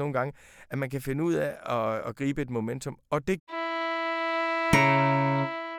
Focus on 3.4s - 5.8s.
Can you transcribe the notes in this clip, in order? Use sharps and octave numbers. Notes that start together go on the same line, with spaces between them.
E4
C#3 A#5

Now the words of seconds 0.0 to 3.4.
nogle gange, at man kan finde ud af at, at gribe et momentum, og det